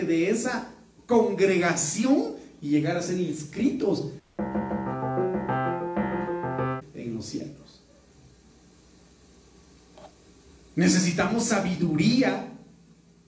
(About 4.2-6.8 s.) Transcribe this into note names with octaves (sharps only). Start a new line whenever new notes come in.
C2
C2
C2
C3
C3
F#3
C2
C3
F3
F3
C2
F3
F3
C3
C3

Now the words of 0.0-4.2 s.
de esa congregación y llegar a ser inscritos